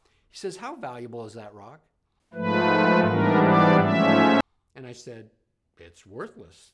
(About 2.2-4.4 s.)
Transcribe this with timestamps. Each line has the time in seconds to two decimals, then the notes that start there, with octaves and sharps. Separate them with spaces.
2.33 G#2 F3 A3 B4
3.06 G#2 E3 G3 B3 D4 A#4
3.43 D5
3.80 G#2 F3 A3 C#4 E5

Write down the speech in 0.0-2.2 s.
He says, How valuable is that rock?